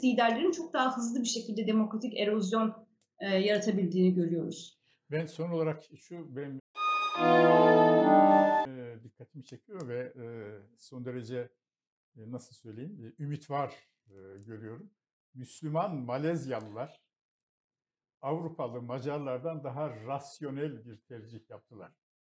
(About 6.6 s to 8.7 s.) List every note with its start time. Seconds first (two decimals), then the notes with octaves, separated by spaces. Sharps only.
6.78 D#6
7.18 E3 B3 D#4 F4
7.52 A4
7.97 G3 D4 D#4
8.30 A5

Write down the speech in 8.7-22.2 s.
e, dikkatimi çekiyor ve e, son derece e, nasıl söyleyeyim e, ümit var e, görüyorum. Müslüman Malezyalılar Avrupalı Macarlardan daha rasyonel bir tercih yaptılar